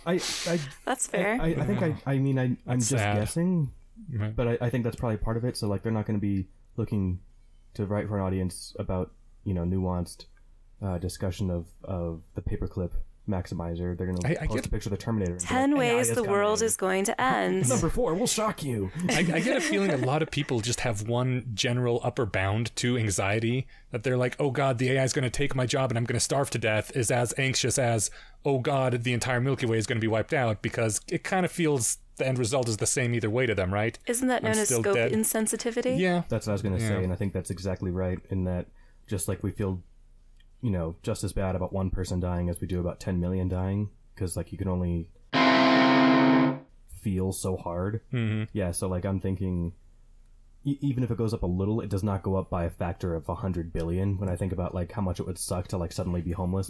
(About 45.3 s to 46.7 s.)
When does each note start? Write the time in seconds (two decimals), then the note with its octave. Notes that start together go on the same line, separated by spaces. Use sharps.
45.34 C#3 C4 E4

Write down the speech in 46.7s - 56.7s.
feel so hard. Mm-hmm. Yeah, so like I'm thinking, e- even if it goes up a little, it does not go up by a factor of 100 billion. When I think about like how much it would suck to like suddenly be homeless